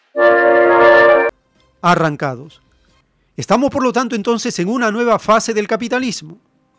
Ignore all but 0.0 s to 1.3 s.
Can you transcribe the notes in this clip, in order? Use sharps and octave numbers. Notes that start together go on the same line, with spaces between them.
C#4 F4 A#4 C#5 D5
D5
D5
D#5
D5
G5